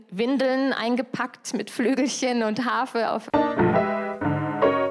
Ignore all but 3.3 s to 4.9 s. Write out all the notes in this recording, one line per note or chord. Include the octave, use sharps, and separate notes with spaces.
A#3 D4 D#4 A5
B1 G2 F3 G#3 A3
G#3 G4 B4 D#5 E5
G#2 D3
C#4 F#4 A#4 C#5 D#5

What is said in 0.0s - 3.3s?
Windeln eingepackt mit Flügelchen und Harfe auf